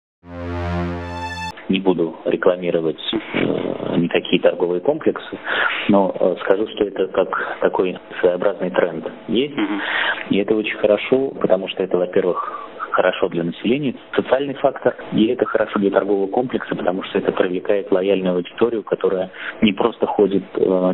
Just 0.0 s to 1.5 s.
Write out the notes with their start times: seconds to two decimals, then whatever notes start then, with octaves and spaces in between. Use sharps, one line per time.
0.22 F2
0.97 A5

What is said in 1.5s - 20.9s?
Не буду рекламировать э, никакие торговые комплексы, но э, скажу, что это как такой своеобразный тренд есть. И это очень хорошо, потому что это, во-первых, хорошо для населения, социальный фактор, и это хорошо для торгового комплекса, потому что это привлекает лояльную аудиторию, которая не просто ходит э,